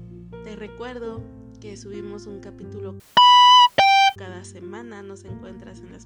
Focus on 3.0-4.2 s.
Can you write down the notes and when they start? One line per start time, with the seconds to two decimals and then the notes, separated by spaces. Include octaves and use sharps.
3.17 B5
3.79 G5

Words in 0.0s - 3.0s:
Te recuerdo que subimos un capítulo